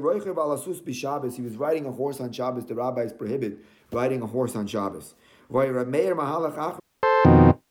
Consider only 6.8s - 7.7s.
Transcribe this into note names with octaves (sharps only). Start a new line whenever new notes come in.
A4 C5
F2 B2 D#3 C4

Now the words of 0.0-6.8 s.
He was riding a horse on Shabbos. The rabbis prohibit riding a horse on Shabbos.